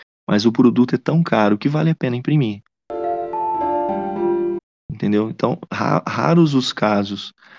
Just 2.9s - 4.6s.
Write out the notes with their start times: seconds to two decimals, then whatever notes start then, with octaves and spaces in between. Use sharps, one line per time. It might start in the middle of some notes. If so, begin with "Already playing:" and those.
Already playing: E4 F4 G4 A4 D5
3.04 F5
3.33 A5
3.54 E4
3.61 D4 F4 D5
3.89 G3 G5
4.16 G3 F4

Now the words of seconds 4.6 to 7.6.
Entendeu? Então, ra- raros os casos